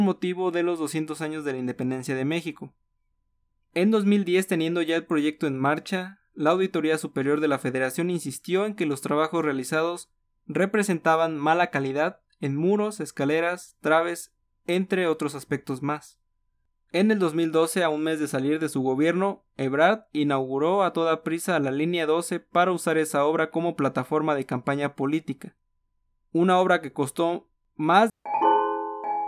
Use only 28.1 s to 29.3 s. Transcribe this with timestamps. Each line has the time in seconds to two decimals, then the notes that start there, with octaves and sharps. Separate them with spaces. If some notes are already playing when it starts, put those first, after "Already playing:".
28.26 G#5
28.34 A5
28.41 E4 G#4 C5 C6
29.04 G#5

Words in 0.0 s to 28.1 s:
motivo de los 200 años de la independencia de México. En 2010, teniendo ya el proyecto en marcha, la Auditoría Superior de la Federación insistió en que los trabajos realizados representaban mala calidad en muros, escaleras, traves, entre otros aspectos más. En el 2012, a un mes de salir de su gobierno, Ebrard inauguró a toda prisa la línea 12 para usar esa obra como plataforma de campaña política. Una obra que costó más